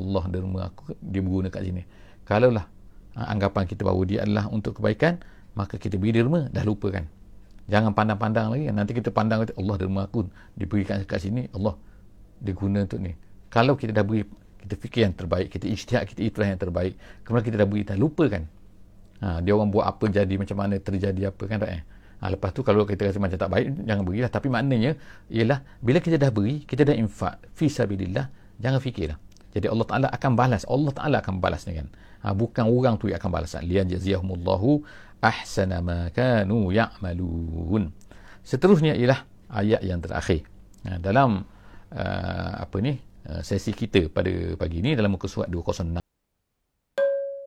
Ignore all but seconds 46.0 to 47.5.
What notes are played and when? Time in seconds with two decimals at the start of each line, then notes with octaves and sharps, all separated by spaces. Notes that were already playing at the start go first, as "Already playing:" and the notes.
46.98 C#5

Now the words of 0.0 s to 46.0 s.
Allah derma aku dia berguna kat sini. Kalaulah ha, anggapan kita bahawa dia adalah untuk kebaikan maka kita beri derma. Dah lupa kan? Jangan pandang-pandang lagi. Nanti kita pandang Allah derma aku diberikan kat sini Allah diguna untuk ni. Kalau kita dah beri kita fikir yang terbaik kita ijtihad kita ikhlas yang terbaik kemudian kita dah beri dah lupa kan? Ha, dia orang buat apa jadi macam mana terjadi apa kan tak eh Ha, lepas tu kalau kita rasa macam tak baik, jangan berilah. Tapi maknanya ialah bila kita dah beri, kita dah infak fi sabilillah, jangan fikirlah. Jadi Allah Taala akan balas. Allah Taala akan balas kan. Ha, bukan orang tu yang akan balas. Lian jaziyahumullahu ahsana ma kanu ya'malun. Seterusnya ialah ayat yang terakhir. Ha, dalam uh, apa ni? Uh, sesi kita pada pagi ni dalam muka surat 206